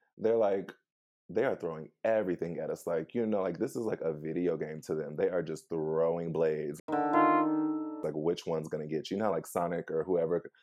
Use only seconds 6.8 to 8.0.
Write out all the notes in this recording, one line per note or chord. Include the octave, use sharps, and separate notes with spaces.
D3 D#3
D#3 F4